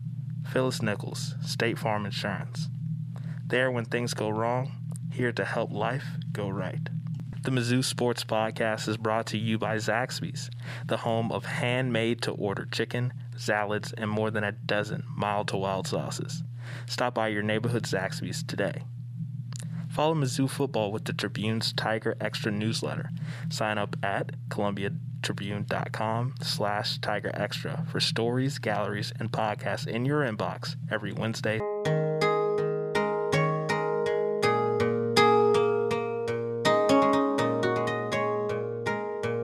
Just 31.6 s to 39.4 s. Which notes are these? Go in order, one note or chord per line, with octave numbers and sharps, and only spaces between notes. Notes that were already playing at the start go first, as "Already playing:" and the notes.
Already playing: G#3
D#3
G#3 G#4
D#3
G#3 A#4
D#3 C#5
G#3 A#4
G#3
A#2 G#4
A#2
A#3 G#4
A#3
A#3
A#2
G#3 D#4
C#4
G#3
D#4
A#2 D#4
F#4
G#3
D#5
G#3 C#5
A#2
G#3 A#4
A#2